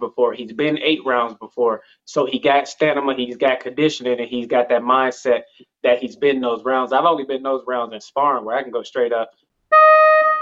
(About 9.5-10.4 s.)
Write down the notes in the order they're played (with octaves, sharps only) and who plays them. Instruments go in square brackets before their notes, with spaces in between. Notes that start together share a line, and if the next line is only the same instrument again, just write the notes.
[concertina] D#5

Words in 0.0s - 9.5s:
before. He's been 8 rounds before. So he got stamina, he's got conditioning and he's got that mindset that he's been those rounds. I've only been those rounds in sparring where I can go straight up,